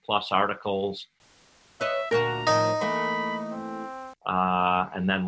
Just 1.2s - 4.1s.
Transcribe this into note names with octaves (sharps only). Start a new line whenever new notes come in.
B4 C#5 D#5 E5
D2 A#2 F#4 A#4 A#5
A2 D#3 F3 D#4
E3 A3 A#3 B5
C4